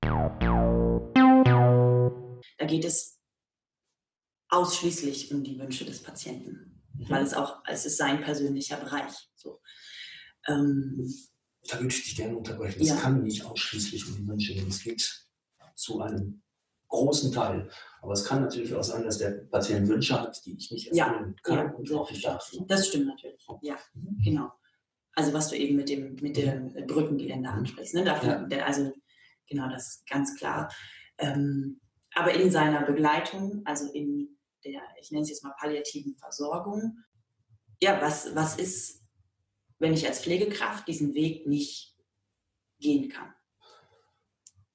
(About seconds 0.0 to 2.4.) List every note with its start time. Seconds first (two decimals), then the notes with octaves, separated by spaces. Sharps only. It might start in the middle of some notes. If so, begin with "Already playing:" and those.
0.03 D#1
0.41 A#1
1.16 C4
1.46 B2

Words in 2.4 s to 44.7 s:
da geht es ausschließlich um die Wünsche des Patienten, mhm. weil es auch, es ist sein persönlicher Bereich. So. Ähm, da würde ich dich gerne unterbrechen. Es ja. kann nicht ausschließlich um die Wünsche gehen. Es geht zu einem großen Teil. Aber es kann natürlich auch sein, dass der Patient Wünsche hat, die ich nicht erfüllen ja, kann ja, und auch nicht darf. Ne? Das stimmt natürlich. Ja, mhm. genau. Also was du eben mit dem, mit dem Brückengeländer ansprichst. Ne? Dafür, ja. Also genau, das ist ganz klar. Ähm, aber in seiner Begleitung, also in der, ich nenne es jetzt mal palliativen Versorgung, ja, was, was ist, wenn ich als Pflegekraft diesen Weg nicht gehen kann?